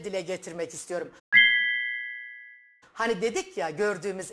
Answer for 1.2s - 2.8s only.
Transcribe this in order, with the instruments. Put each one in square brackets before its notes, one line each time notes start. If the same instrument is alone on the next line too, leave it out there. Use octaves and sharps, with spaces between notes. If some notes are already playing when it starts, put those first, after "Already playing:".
[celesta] G#6 B6 C7 G7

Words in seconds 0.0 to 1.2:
dile getirmek istiyorum.